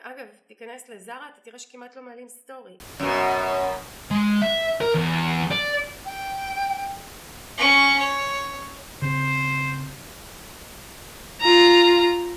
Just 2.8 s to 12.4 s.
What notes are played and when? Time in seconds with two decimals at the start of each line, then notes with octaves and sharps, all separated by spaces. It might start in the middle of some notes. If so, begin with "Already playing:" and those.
3.00 F#2 B2
4.11 G#3
4.42 E5
4.81 A#4
4.95 E2
5.51 D5
6.05 G5
7.57 C#4 C#6
7.99 C#5
9.02 C#3 C4 C5
11.41 F4 A#5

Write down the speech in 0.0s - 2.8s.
אגב תיכנס לזרה אתה תראה שכמעט לא מעלים סטורי,